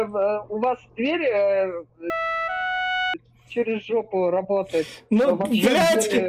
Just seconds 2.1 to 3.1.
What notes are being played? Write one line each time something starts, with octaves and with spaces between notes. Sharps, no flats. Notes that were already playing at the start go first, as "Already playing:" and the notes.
Already playing: E5
F#5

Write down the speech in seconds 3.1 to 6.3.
через жопу работает. Ну, блядь, э,